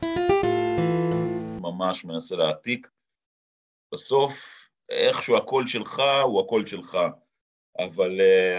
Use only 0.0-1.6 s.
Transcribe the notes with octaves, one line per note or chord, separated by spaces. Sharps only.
E4
F4
G4
A2 F4 A4
E3
A2